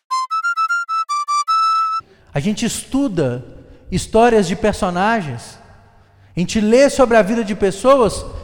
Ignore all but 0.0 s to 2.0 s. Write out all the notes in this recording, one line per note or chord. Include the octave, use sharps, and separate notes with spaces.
C6
E6
F6
E6
F6
E6
D6
D6
E6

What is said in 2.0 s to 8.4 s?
a gente estuda histórias de personagens, a gente lê sobre a vida de pessoas